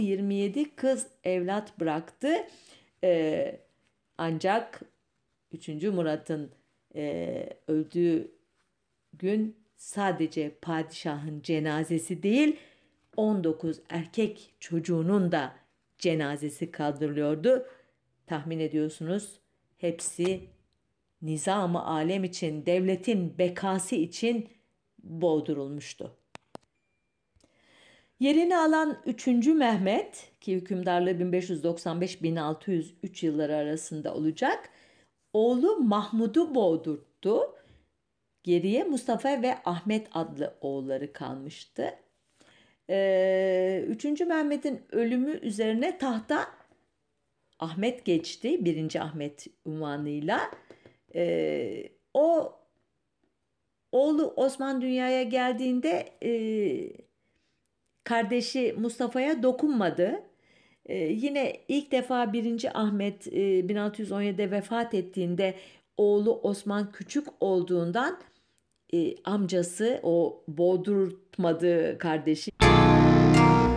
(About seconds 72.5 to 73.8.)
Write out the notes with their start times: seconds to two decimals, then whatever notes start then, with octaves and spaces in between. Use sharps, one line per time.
72.62 B1 D#3 G#3 F4 G#4 A4 D5
73.34 A#3 F5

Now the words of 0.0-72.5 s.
27 kız evlat bıraktı. E, ancak 3. Murat'ın e, öldüğü gün sadece padişahın cenazesi değil 19 erkek çocuğunun da cenazesi kaldırılıyordu. Tahmin ediyorsunuz hepsi nizamı alem için, devletin bekası için boğdurulmuştu. Yerini alan 3. Mehmet ki hükümdarlığı 1595-1603 yılları arasında olacak. Oğlu Mahmud'u boğdurttu. Geriye Mustafa ve Ahmet adlı oğulları kalmıştı. Ee, 3. Mehmet'in ölümü üzerine tahta Ahmet geçti. 1. Ahmet unvanıyla. Ee, o oğlu Osman dünyaya geldiğinde e, kardeşi Mustafa'ya dokunmadı. Ee, yine ilk defa 1. Ahmet e, 1617'de vefat ettiğinde oğlu Osman küçük olduğundan e, amcası o boğdurtmadığı kardeşi